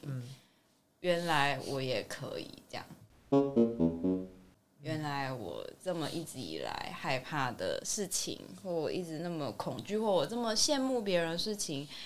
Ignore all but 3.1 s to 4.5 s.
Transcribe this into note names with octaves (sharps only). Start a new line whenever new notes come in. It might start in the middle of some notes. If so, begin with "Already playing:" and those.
C#3
A#2
E2
F#2